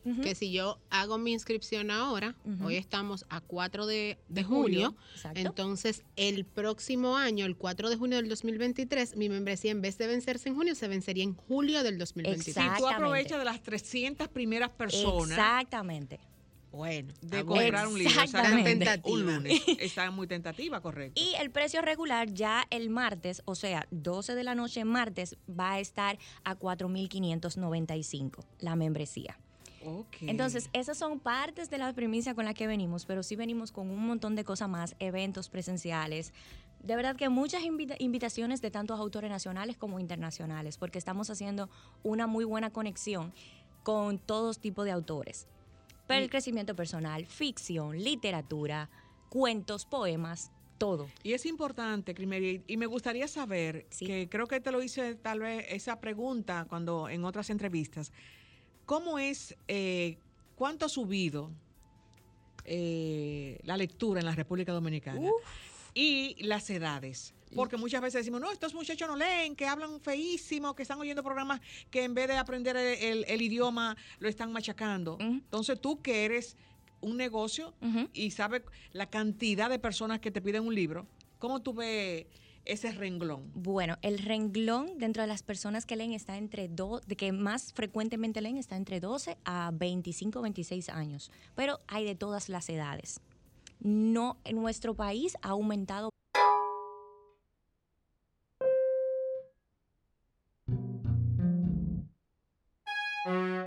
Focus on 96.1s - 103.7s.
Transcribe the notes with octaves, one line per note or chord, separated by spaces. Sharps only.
G#4 D5 G#5 B5
C5
B2 G3
F2 A#2
F3 G3
G#1 D2 G#2 F3
G#5
F#3